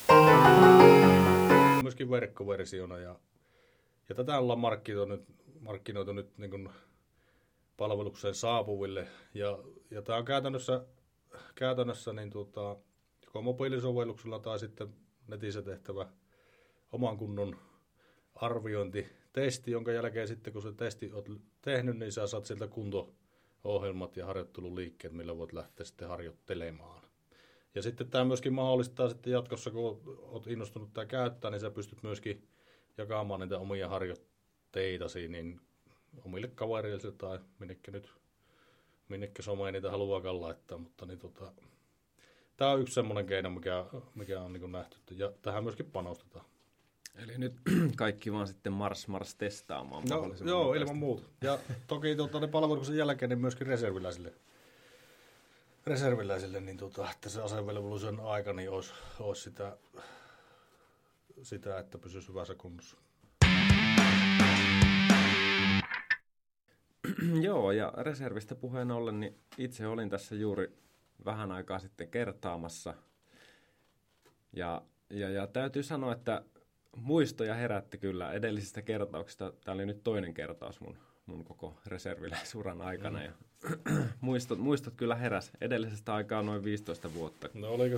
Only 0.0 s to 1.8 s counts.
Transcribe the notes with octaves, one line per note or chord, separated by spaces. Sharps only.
D#3 A#4 C5
A4 B4
C3
F#4 G#4
F#3
F#4 G#4
C#3 G#4 A#4
F#2
F#3
C#3 A4 B4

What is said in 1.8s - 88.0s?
myöskin verkkoversiona, ja, ja tätä ollaan markkinoitu nyt, markkinoitu nyt niin kuin palvelukseen saapuville, ja, ja tämä on käytännössä, käytännössä niin tuota, joko mobiilisovelluksella tai sitten netissä tehtävä oman kunnon arviointitesti, jonka jälkeen sitten kun se testi olet tehnyt, niin sä saat sieltä kunto-ohjelmat ja harjoitteluliikkeet, millä voit lähteä sitten harjoittelemaan. Ja sitten tämä myöskin mahdollistaa sitten jatkossa, kun olet innostunut tämä käyttää, niin sä pystyt myöskin jakamaan niitä omia harjoitteitasi niin omille kavereille tai minnekä nyt, minnekä someen niitä haluaakaan laittaa, mutta niin tota, tämä on yksi semmoinen keino, mikä, mikä on niin nähty, ja tähän myöskin panostetaan. Eli nyt kaikki vaan sitten Mars Mars testaamaan. No, joo, ilman muuta. Ja toki tuota, ne palveluksen jälkeen niin myöskin reserviläisille reserviläisille, niin tota, että se asevelvollisuuden aika niin olisi, olisi sitä, sitä, että pysyisi hyvässä kunnossa. Joo, ja reservistä puheen ollen, niin itse olin tässä juuri vähän aikaa sitten kertaamassa. Ja, ja, ja täytyy sanoa, että muistoja herätti kyllä edellisistä kertauksista. Tämä oli nyt toinen kertaus mun, mun koko reserviläisuran aikana. Mm. Ja muistot, muistot kyllä heräs. Edellisestä aikaa noin 15 vuotta. No oliko